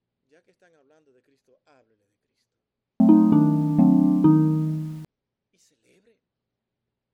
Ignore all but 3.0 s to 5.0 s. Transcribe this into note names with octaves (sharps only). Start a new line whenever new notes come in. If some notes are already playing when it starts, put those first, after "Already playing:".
Already playing: F#3 A3 C4
D#4
D#3 D4
F#3 A3 C4
D#3 D#4